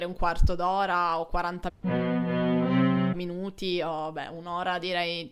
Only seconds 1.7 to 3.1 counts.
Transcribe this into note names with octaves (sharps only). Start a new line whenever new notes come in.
F#3
B2 F3 B3
B2 B3
C3 F#3 C4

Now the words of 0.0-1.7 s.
un quarto d'ora o 40